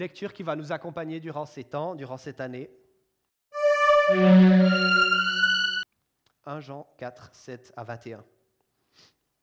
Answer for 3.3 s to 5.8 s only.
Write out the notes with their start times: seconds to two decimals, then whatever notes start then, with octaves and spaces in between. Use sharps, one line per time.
3.51 D5
4.07 F#3
4.57 F6
5.10 F#6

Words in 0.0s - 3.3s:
lecture qui va nous accompagner durant ces temps, durant cette année.